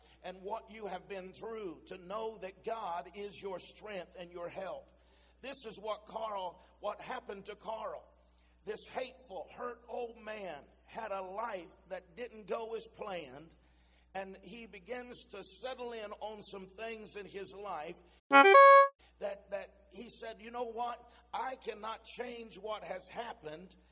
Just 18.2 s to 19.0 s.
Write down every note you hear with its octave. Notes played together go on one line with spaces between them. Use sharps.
C#4
G4
C#5